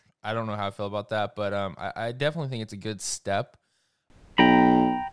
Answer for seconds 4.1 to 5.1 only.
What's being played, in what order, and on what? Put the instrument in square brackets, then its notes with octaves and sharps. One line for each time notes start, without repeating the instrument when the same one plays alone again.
[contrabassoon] B1 [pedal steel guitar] G5 A#5 B5